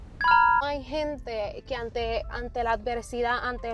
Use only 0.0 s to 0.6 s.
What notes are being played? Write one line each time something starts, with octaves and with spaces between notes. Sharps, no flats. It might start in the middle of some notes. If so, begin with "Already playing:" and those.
A#5 B5 F6 G#6